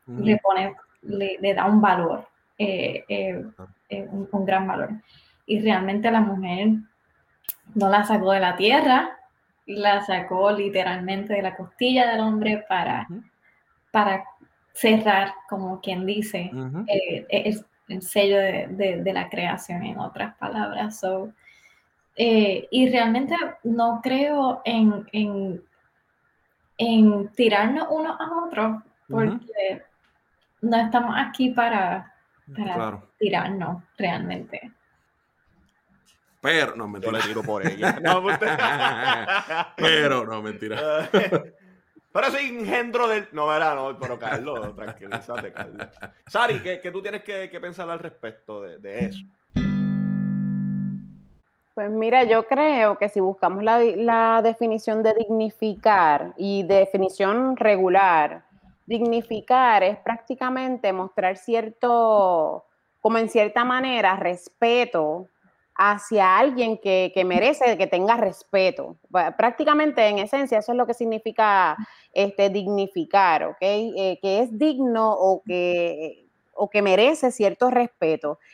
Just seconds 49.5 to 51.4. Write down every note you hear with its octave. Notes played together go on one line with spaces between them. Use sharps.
D3 G3 B3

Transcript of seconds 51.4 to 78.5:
Pues mira, yo creo que si buscamos la, la definición de dignificar y definición regular, dignificar es prácticamente mostrar cierto, como en cierta manera, respeto hacia alguien que, que merece que tenga respeto. Prácticamente, en esencia, eso es lo que significa este, dignificar, ¿ok? Eh, que es digno o que, o que merece cierto respeto.